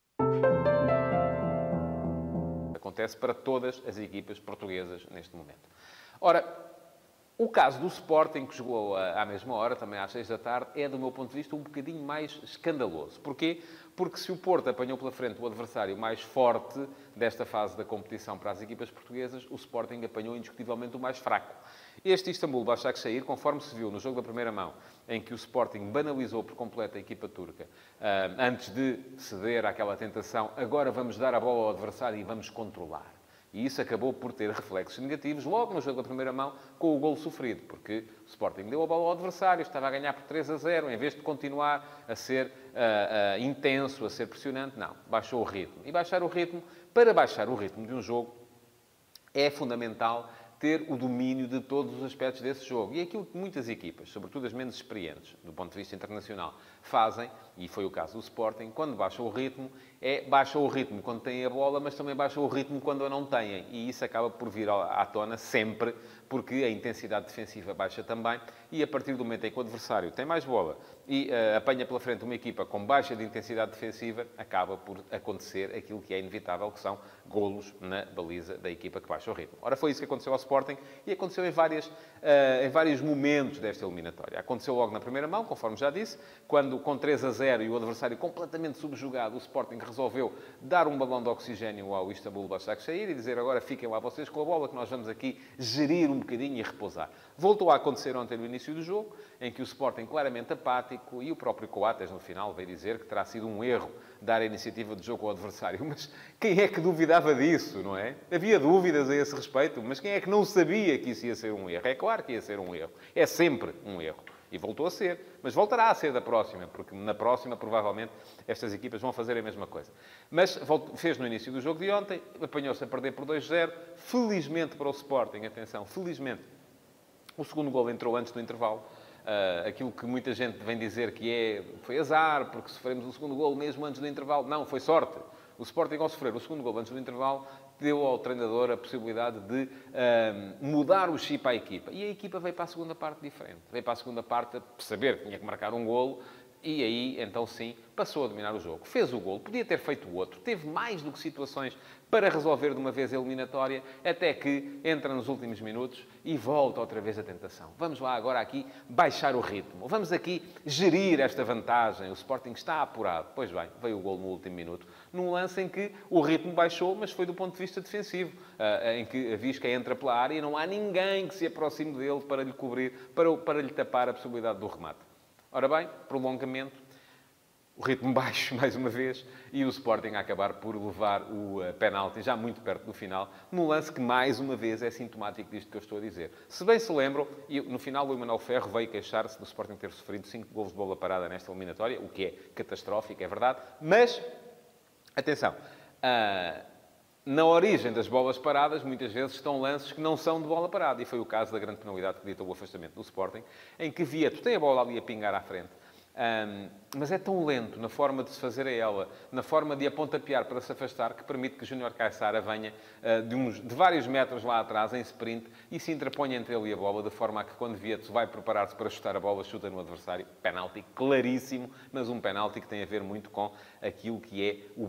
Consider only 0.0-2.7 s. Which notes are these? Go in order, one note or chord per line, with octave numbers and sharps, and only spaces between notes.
C3 A4
C5
E2
D5
C3
E5
E2 F5
E2
E2
E2
E2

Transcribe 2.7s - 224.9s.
Acontece para todas as equipas portuguesas neste momento. Ora, o caso do Sporting, que jogou à mesma hora, também às seis da tarde, é, do meu ponto de vista, um bocadinho mais escandaloso. Porquê? Porque se o Porto apanhou pela frente o adversário mais forte desta fase da competição para as equipas portuguesas, o Sporting apanhou indiscutivelmente o mais fraco. Este Istambul Başakşehir, conforme se viu no jogo da primeira mão, em que o Sporting banalizou por completo a equipa turca, ah, antes de ceder àquela tentação, agora vamos dar a bola ao adversário e vamos controlar. E isso acabou por ter reflexos negativos logo no jogo da primeira mão com o gol sofrido, porque o Sporting deu a bola ao adversário, estava a ganhar por 3 a 0, em vez de continuar a ser uh, uh, intenso, a ser pressionante, não, baixou o ritmo. E baixar o ritmo, para baixar o ritmo de um jogo, é fundamental ter o domínio de todos os aspectos desse jogo. E aquilo que muitas equipas, sobretudo as menos experientes, do ponto de vista internacional, fazem, e foi o caso do Sporting, quando baixa o ritmo, é baixa o ritmo quando têm a bola, mas também baixa o ritmo quando a não têm. E isso acaba por vir à tona sempre, porque a intensidade defensiva baixa também, e a partir do momento em que o adversário tem mais bola e uh, apanha pela frente uma equipa com baixa de intensidade defensiva, acaba por acontecer aquilo que é inevitável, que são golos na baliza da equipa que baixa o ritmo. Ora, foi isso que aconteceu ao Sporting e aconteceu em, várias, uh, em vários momentos desta eliminatória. Aconteceu logo na primeira mão, conforme já disse, quando com 3 a 0 e o adversário completamente subjugado, o Sporting resolveu dar um balão de oxigênio ao Istanbul Başakşehir e dizer agora fiquem lá vocês com a bola que nós vamos aqui gerir um bocadinho e repousar. Voltou a acontecer ontem no início do jogo, em que o Sporting claramente apático e o próprio Coates no final veio dizer que terá sido um erro dar a iniciativa de jogo ao adversário. Mas quem é que duvidava disso, não é? Havia dúvidas a esse respeito, mas quem é que não sabia que isso ia ser um erro? É claro que ia ser um erro. É sempre um erro. E voltou a ser. Mas voltará a ser da próxima, porque na próxima, provavelmente, estas equipas vão fazer a mesma coisa. Mas fez no início do jogo de ontem, apanhou-se a perder por 2-0. Felizmente para o Sporting, atenção, felizmente, o segundo gol entrou antes do intervalo. Uh, aquilo que muita gente vem dizer que é, foi azar, porque sofremos o segundo gol mesmo antes do intervalo. Não, foi sorte. O Sporting, ao sofrer o segundo gol antes do intervalo, deu ao treinador a possibilidade de uh, mudar o chip à equipa. E a equipa veio para a segunda parte diferente. Veio para a segunda parte a saber que tinha que marcar um golo, e aí, então sim, passou a dominar o jogo. Fez o gol, podia ter feito o outro, teve mais do que situações para resolver de uma vez a eliminatória, até que entra nos últimos minutos e volta outra vez a tentação. Vamos lá agora aqui baixar o ritmo. Vamos aqui gerir esta vantagem. O Sporting está apurado. Pois bem, veio o gol no último minuto, num lance em que o ritmo baixou, mas foi do ponto de vista defensivo, eh, em que a Visca entra pela área e não há ninguém que se aproxime dele para lhe cobrir, para, para lhe tapar a possibilidade do remate. Ora bem, prolongamento, o ritmo baixo, mais uma vez, e o Sporting a acabar por levar o uh, penalti já muito perto do final, num lance que, mais uma vez, é sintomático disto que eu estou a dizer. Se bem se lembram, no final o Emanuel Ferro veio queixar-se do Sporting ter sofrido 5 golos de bola parada nesta eliminatória, o que é catastrófico, é verdade, mas, atenção, uh, na origem das bolas paradas, muitas vezes estão lances que não são de bola parada. E foi o caso da grande penalidade que ditou o afastamento do Sporting, em que Vieto tem a bola ali a pingar à frente. Um, mas é tão lento na forma de se fazer a ela, na forma de apontapear para se afastar, que permite que Júnior Caissara venha uh, de, uns, de vários metros lá atrás, em sprint, e se interponha entre ele e a bola, de forma a que quando Vieto vai preparar-se para chutar a bola, chuta no adversário. Penalti claríssimo, mas um penalti que tem a ver muito com aquilo que é o